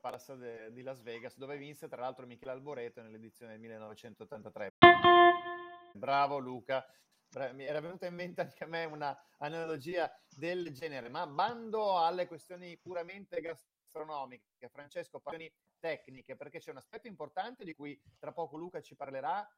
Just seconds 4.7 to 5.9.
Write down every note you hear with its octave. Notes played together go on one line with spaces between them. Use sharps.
F4
F4